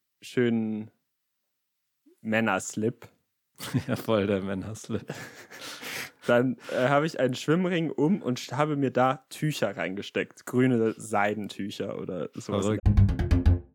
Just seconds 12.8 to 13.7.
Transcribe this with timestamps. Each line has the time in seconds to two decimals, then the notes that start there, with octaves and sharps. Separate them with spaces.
12.86 G#2
12.97 G2
13.09 F2
13.19 F2
13.31 F2
13.46 F2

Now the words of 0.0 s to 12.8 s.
schönen Männerslip. ja, voll der Männerslip. Dann äh, habe ich einen Schwimmring um und habe mir da Tücher reingesteckt. Grüne Seidentücher oder sowas in Verrückt.